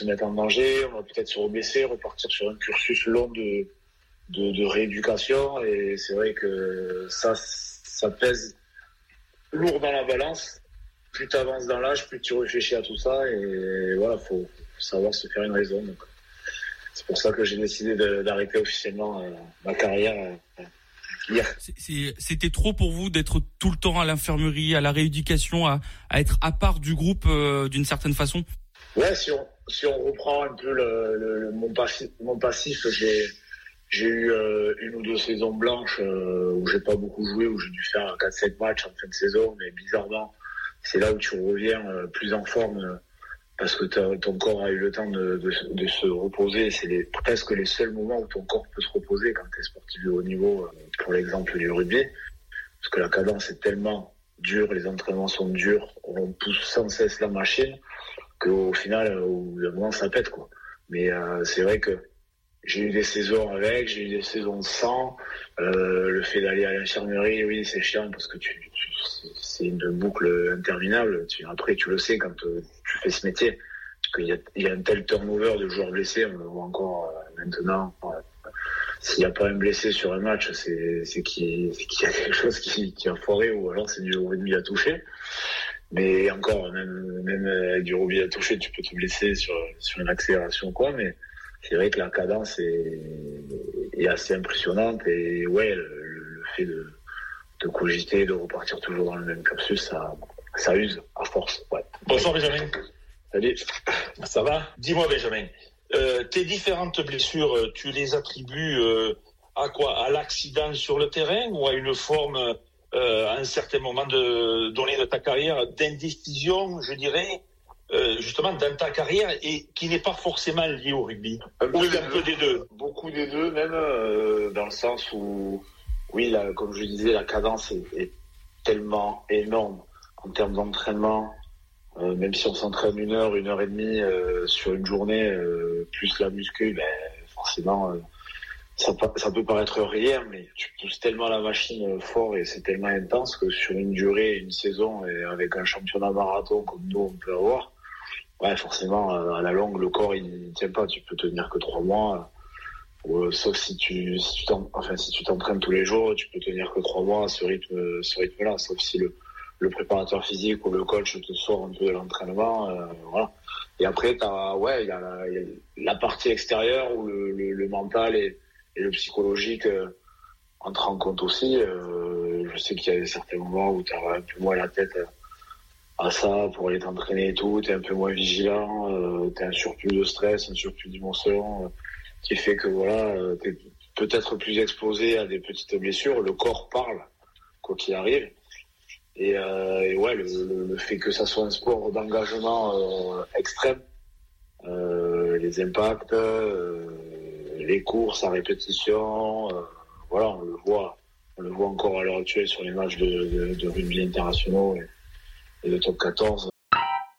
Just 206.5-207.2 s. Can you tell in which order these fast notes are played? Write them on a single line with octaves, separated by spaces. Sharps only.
E6 A#5 B5 G5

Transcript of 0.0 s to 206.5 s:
mettre en danger, on va peut-être se reblesser, repartir sur un cursus long de, de rééducation et c'est vrai que ça ça pèse lourd dans la balance. Plus tu avances dans l'âge, plus tu réfléchis à tout ça et voilà, faut savoir se faire une raison. c'est pour ça que j'ai décidé d'arrêter officiellement euh, ma carrière euh, hier. C'était trop pour vous d'être tout le temps à l'infirmerie, à la rééducation, à, à, être à part du groupe euh, d'une certaine façon? Ouais, si on, si on reprend un peu le, le, mon passif, mon passif j'ai j'ai eu euh, une ou deux saisons blanches euh, où j'ai pas beaucoup joué, où j'ai dû faire 4-7 matchs en fin de saison, mais bizarrement, c'est là où tu reviens euh, plus en forme parce que ton corps a eu le temps de, de, se reposer. C'est presque les seuls moments où ton corps peut se reposer quand tu es sportif de haut niveau, pour l'exemple du rugby, parce que la cadence est tellement dure, les entraînements sont durs, on pousse sans cesse la machine, qu'au final, au bout d'un moment, ça pète. quoi. Mais c'est vrai que j'ai eu des saisons avec, j'ai eu des saisons sans. Euh, le fait d'aller à l'infirmerie, oui, c'est chiant parce que tu, c'est une boucle interminable. Tu, après, tu le sais quand euh, tu fais ce métier, qu'il y y a un tel turnover de joueurs blessés. On le voit encore euh, maintenant. S'il n'y a pas un blessé sur un match, c'est, qu'il, y a quelque chose qui, qui a foiré ou alors c'est du rugby à toucher. Mais encore, même, même du rugby à toucher, tu peux te blesser sur, sur une accélération quoi, mais c'est vrai que la cadence est, assez impressionnante et ouais, le, fait de, de, cogiter, de repartir toujours dans le même cursus, ça, ça use à force. Ouais. Bonsoir Benjamin. Salut. Ça va? Dis-moi Benjamin, euh, tes différentes blessures, tu les attribues euh, à quoi? À l'accident sur le terrain ou à une forme, euh, à un certain moment de, donné de ta carrière, d'indécision, je dirais? Euh, justement dans ta carrière et qui n'est pas forcément lié au rugby. Un peu, un peu des deux. Beaucoup des deux même euh, dans le sens où oui là, comme je disais la cadence est, tellement énorme en termes d'entraînement euh, même si on s'entraîne une heure une heure et demie sur une journée plus la muscu ben forcément ça, ça, peut paraître rien, mais tu pousses tellement la machine fort et c'est tellement intense que sur une durée, une saison, et avec un championnat marathon comme nous on peut avoir, ouais, forcément, euh, à la longue, le corps, il tient pas. Tu peux tenir que trois mois. Euh, sauf si tu, si tu si tu t'entraînes tous les jours, tu peux tenir que trois mois à ce rythme, ce rythme-là. Sauf si le, le préparateur physique ou le coach te sort un peu de l'entraînement, euh, voilà. Et après, t'as, ouais, il y, a la partie extérieure où le, le, mental et, le psychologique euh, entrent en compte aussi. Euh, je sais qu'il y a certains moments où tu as un peu moins la tête à ça pour aller t'entraîner et tout, t'es un peu moins vigilant, euh, t'as un surplus de stress, un surplus d'émotion euh, qui fait que voilà, euh, t'es peut-être plus exposé à des petites blessures. Le corps parle, quoi qu'il arrive. Et, euh, et ouais, le, le, fait que ça soit un sport d'engagement euh, extrême, les impacts, les courses à répétition, voilà, on le voit, on le voit encore à l'heure actuelle sur les matchs de, de, de rugby internationaux. Le top 14